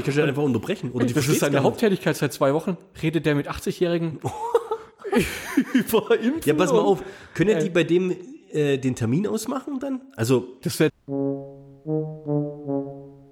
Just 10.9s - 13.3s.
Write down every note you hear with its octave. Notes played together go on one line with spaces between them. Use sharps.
C#3
D#3
D3
C#3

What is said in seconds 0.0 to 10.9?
kannst du einfach unterbrechen. Oder die Das ist seine. Haupttätigkeit seit zwei Wochen. Redet der mit 80-Jährigen über Impfen? Ja, pass mal und- auf. Können die bei dem äh, den Termin ausmachen dann? Also, Das wär-